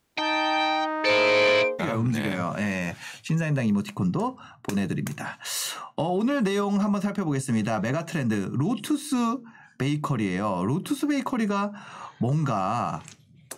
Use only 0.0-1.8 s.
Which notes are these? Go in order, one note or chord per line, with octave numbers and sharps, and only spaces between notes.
D#4 G5 A5
A#3 E4 G#4 A4 C5 D7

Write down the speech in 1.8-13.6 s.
움직여요, 움직여요. 예. 신사임당 이모티콘도 보내드립니다. 어, 오늘 내용 한번 살펴보겠습니다. 메가 트렌드 로투스 베이커리예요. 로투스 베이커리가 뭔가